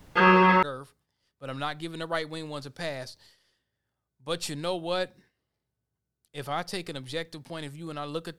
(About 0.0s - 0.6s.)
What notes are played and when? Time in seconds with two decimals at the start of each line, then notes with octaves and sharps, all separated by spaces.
0.15 F#3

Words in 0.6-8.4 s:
Earth. But I'm not giving the right wing ones a pass. But you know what? If I take an objective point of view and I look at